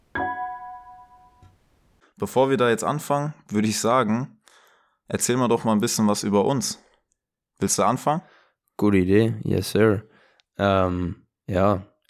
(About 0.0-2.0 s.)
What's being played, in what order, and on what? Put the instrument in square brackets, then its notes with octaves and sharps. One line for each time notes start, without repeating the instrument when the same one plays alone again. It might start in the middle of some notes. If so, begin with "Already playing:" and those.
[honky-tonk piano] F#5 B5 G#6